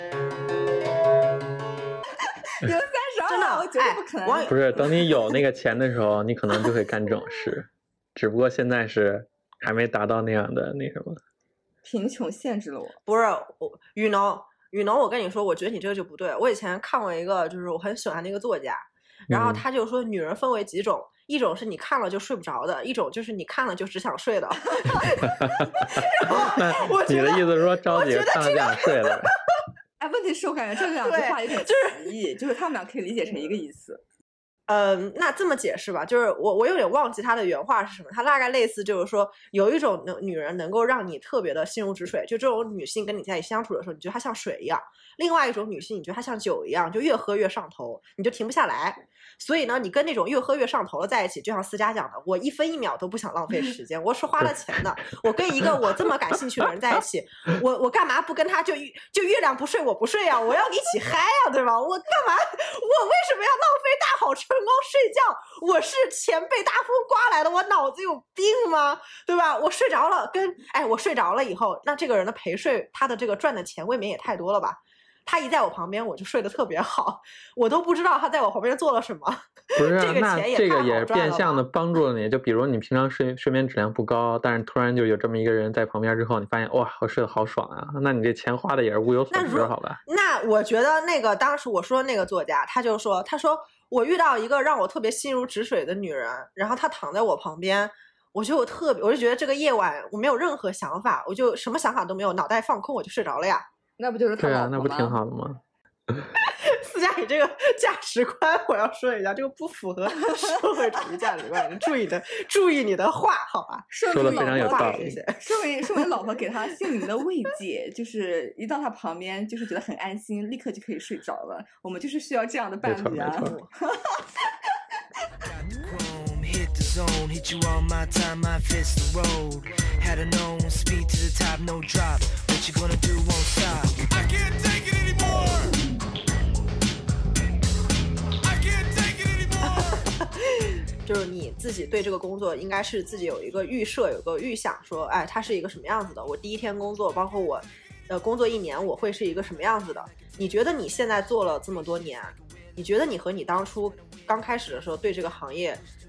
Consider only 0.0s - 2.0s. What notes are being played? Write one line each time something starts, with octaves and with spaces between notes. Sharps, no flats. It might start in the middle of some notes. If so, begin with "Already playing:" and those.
Already playing: F3
C#3
C#3
F3
F3
D#4
C#3 E3 E4
C#3
C#3
C#3
A3
C#3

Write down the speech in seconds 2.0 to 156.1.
有三十二真的万，我绝对不可能。哎不是，等你有那个钱的时候，你可能就会干这种事，只不过现在是还没达到那样的那什么。贫穷限制了我。不是我雨农，雨农，我跟你说，我觉得你这个就不对。我以前看过一个，就是我很喜欢的一个作家，然后嗯他就说，女人分为几种，一种是你看了就睡不着的，一种就是你看了就只想睡的。那我觉得你的意思是说着急看了就想睡了呗？哎，问题是我感觉这两句话有点就是歧义，就是他们俩可以理解成一个意思。嗯，那这么解释吧，就是我我有点忘记他的原话是什么，他大概类似就是说，有一种能女人能够让你特别的心如止水，就这种女性跟你在一起相处的时候，你觉得她像水一样；另外一种女性，你觉得她像酒一样，就越喝越上头，你就停不下来。所以呢，你跟那种越喝越上头的在一起，就像思佳讲的，我一分一秒都不想浪费时间，我是花了钱的，我跟一个我这么感兴趣的人在一起，我我干嘛不跟他就就月亮不睡我不睡啊？我要一起嗨啊，对吧？我干嘛？我为什么要浪费大好春光睡觉？我是钱被大风刮来的，我脑子有病吗？对吧？我睡着了，跟哎，我睡着了以后，那这个人的陪睡，他的这个赚的钱未免也太多了吧？他一在我旁边，我就睡得特别好，我都不知道他在我旁边做了什么。不是啊，这个这个也变相的帮助了你。就比如你平常睡睡眠质量不高，但是突然就有这么一个人在旁边之后，你发现哇，我睡得好爽啊！那你这钱花的也是物有所值，好吧？那我觉得那个当时我说那个作家，他就说，他说我遇到一个让我特别心如止水的女人，然后她躺在我旁边，我觉得我特别，我就觉得这个夜晚我没有任何想法，我就什么想法都没有，脑袋放空，我就睡着了呀。那不就是他对啊，老婆吗？那不挺好的吗？思佳，你这个价值观，我要说一下，这个不符合社会主义价值观，你注意的， 注意你的话，好吧？说的非常有道理 老婆给说明说明老婆给他心灵的慰藉， 就是一到他旁边，就是觉得很安心，立刻就可以睡着了。我们就是需要这样的伴侣啊！就是你自己对这个工作应该是自己有一个预设，有个预想，说，哎，它是一个什么样子的？我第一天工作，包括我，呃，工作一年，我会是一个什么样子的？你觉得你现在做了这么多年，你觉得你和你当初刚开始的时候对这个行业